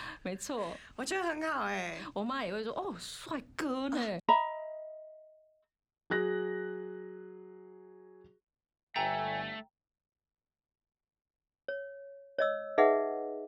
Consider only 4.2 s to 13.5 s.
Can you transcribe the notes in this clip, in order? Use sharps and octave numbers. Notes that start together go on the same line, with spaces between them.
D#5 E5 A#5 B5
F#3 G#4 F#6 A#6
G1 A3 E5 G5 G#5 A#5
C#5
C#5 D#5 E6
D#4 G#4 B4 D#5 E5 F#5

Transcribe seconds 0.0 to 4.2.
没错，我觉得很好哎、我妈也会说哦，帅哥呢。